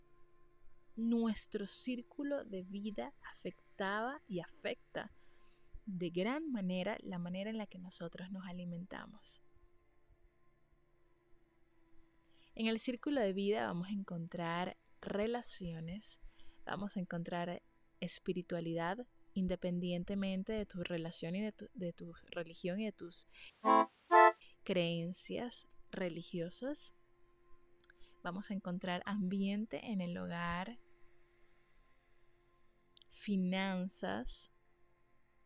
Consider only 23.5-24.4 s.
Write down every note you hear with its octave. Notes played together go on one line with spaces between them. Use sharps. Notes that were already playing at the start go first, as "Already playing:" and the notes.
A3 C4 E4
F4 A4 E5